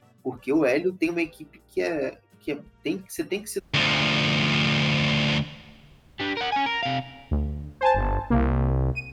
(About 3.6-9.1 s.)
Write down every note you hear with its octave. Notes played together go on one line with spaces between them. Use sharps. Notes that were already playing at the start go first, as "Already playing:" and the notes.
D2 F3
G3 D4
A#4 F#5
C#4 G#5
A#4
C3 F5
D2
C5 G#5 A5
G1
C2 A#3
D#7